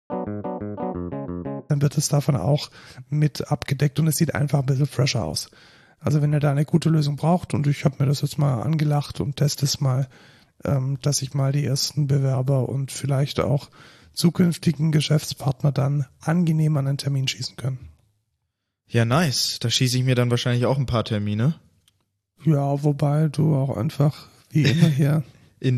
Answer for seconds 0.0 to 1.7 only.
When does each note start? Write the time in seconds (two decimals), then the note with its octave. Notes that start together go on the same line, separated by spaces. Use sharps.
0.10 F#3 B3 D4
0.27 G#2
0.44 F#3 B3 D4
0.61 G#2
0.77 F#3 B3 D4
0.95 F2
1.12 C#3 G#3
1.28 F2
1.45 C#3 G#3